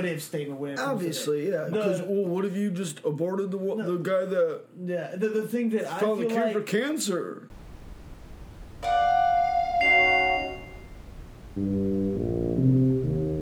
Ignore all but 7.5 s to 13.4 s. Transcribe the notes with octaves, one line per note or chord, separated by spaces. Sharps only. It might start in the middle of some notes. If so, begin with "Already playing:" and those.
D5 F5 F#5
C#4 D#4 F#4 C7 F7
G2
A#1
C3
D#2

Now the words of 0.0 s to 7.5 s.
if statement. When it comes to Obviously, yeah. Because well, what if you just aborted the wo- the guy that yeah, the, the thing that I found the feel cure for like cancer?